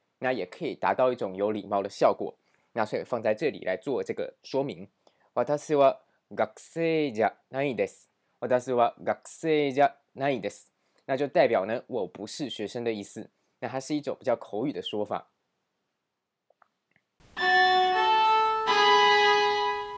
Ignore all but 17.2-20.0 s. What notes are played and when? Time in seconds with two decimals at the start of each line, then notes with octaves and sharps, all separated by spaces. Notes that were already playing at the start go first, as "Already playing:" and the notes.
17.38 F#4 A6
17.95 A4
18.67 G#4 B5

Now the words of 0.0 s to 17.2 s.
那也可以达到一种有礼貌的效果。那所以放在这里来做这个说明。私は学生じゃないです。私は学生じゃないです。那就代表呢，我不是学生的意思。那它是一种比较口语的说法。